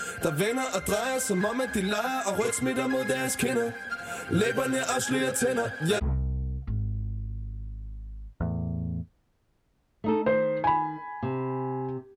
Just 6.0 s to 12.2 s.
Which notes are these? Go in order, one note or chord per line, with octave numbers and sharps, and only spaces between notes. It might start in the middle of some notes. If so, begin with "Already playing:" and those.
C2
G#1 F4
E2 A2
A3 D#4 A4
D#3 C5
G#5 B5
C3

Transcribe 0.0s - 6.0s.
Der vender og drejer, som om at de leger Og rødt smitter mod deres kinder. Læberne afslører tænder, ja.